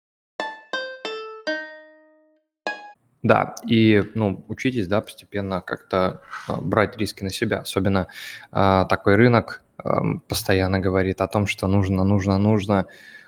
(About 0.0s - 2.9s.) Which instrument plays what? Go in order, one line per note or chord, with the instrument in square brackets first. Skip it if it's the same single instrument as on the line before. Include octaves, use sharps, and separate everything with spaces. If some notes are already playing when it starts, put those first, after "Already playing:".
[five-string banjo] A5
C5
A4
D#4
G#5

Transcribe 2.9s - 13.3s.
да, и ну, учитесь, да, постепенно как-то э, брать риски на себя. Особенно э, такой рынок э, постоянно говорит о том, что нужно, нужно, нужно а,